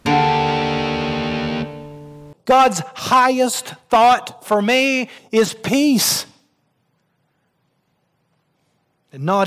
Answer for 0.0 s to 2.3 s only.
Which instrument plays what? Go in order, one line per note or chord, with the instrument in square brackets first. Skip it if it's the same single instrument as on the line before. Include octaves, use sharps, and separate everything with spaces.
[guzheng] D3 [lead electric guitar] A#3 G4